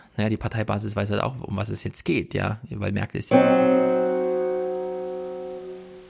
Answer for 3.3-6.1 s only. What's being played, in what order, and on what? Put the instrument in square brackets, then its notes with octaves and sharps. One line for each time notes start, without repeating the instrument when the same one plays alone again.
[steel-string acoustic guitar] F#3 C4 D#4